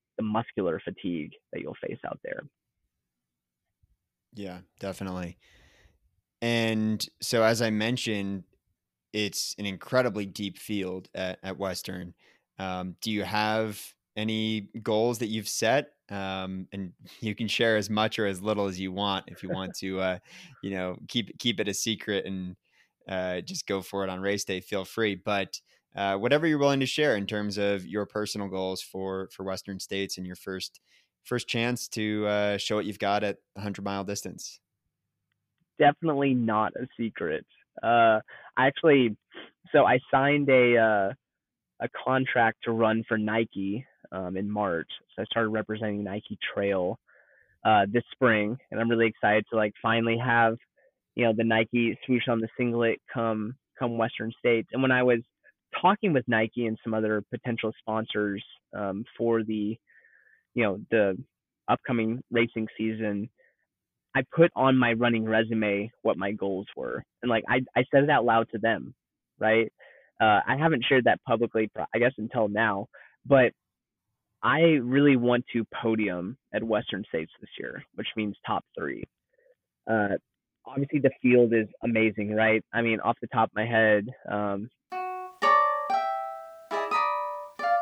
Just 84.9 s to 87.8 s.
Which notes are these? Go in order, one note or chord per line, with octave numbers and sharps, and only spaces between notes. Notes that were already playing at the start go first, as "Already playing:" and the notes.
F#4
C#5 D5 A5 A#5
E5 G5
E4 G#4 D5 D#5
D5 A#5 B5 D#6
D5 F5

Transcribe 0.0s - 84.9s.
the muscular fatigue that you'll face out there. Yeah, definitely. And so, as I mentioned, it's an incredibly deep field at, at Western. Um, do you have any goals that you've set? Um, and you can share as much or as little as you want if you want to, uh, you know, keep keep it a secret and uh, just go for it on race day. Feel free, but uh, whatever you're willing to share in terms of your personal goals for for Western States and your first first chance to uh, show what you've got at 100 mile distance. Definitely not a secret. Uh, I actually, so I signed a uh, a contract to run for Nike um, in March. So I started representing Nike Trail uh, this spring, and I'm really excited to like finally have you know the Nike swoosh on the singlet come come Western States. And when I was talking with Nike and some other potential sponsors um, for the you know the upcoming racing season, I put on my running resume what my goals were, and like I I said it out loud to them, right? Uh, I haven't shared that publicly, I guess, until now, but I really want to podium at Western States this year, which means top three. Uh, obviously, the field is amazing, right? I mean, off the top of my head, um,